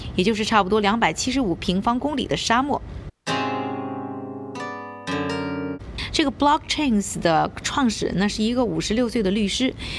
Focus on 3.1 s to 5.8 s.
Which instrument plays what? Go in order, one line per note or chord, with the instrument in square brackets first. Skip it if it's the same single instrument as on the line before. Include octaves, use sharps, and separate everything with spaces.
[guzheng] G#2 C3 G#3 C4 C#4 F#4
B3 D5
F#2 D3
A#4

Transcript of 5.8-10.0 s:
这个 Blockchains 的创始人呢是一个五十六岁的律师，